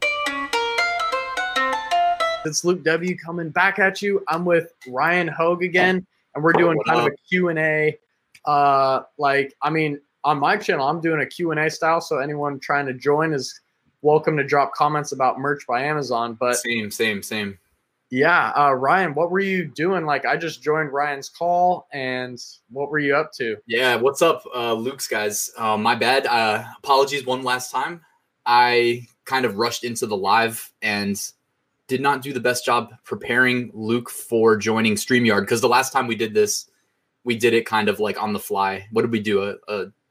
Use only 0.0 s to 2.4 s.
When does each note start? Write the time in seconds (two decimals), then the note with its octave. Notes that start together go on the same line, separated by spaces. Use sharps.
0.02 D5
0.26 C#4
0.53 A#4
0.78 F5
0.99 E5
1.12 C5
1.37 F#5
1.56 C4
1.73 A5
1.91 F4
2.20 E5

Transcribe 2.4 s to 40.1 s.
It's Luke W coming back at you. I'm with Ryan Hogue again, and we're doing kind of a Q&A. Uh, like, I mean, on my channel, I'm doing a Q&A style, so anyone trying to join is welcome to drop comments about merch by Amazon. But Same, same, same. yeah, uh, Ryan, what were you doing? Like, I just joined Ryan's call, and what were you up to? Yeah, what's up, uh, Luke's guys? Uh, my bad. Uh, apologies one last time. I kind of rushed into the live and did not do the best job preparing Luke for joining StreamYard because the last time we did this, we did it kind of like on the fly. What did we do? A, a